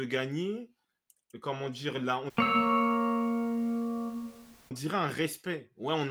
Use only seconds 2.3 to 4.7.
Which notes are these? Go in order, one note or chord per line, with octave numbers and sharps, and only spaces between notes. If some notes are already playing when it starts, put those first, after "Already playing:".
A#3 C#5 E6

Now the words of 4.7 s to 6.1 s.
dirait un respect. Ouais, on